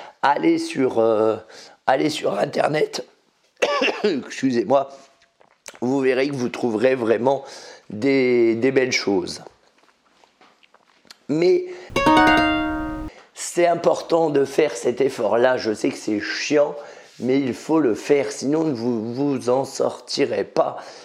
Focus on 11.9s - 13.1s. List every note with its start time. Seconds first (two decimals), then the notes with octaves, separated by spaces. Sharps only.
11.96 C#5
12.06 D#4
12.17 F#5
12.27 F5
12.37 F5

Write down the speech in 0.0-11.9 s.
Allez sur, euh, allez sur Internet, excusez-moi, vous verrez que vous trouverez vraiment des, belles choses. Mais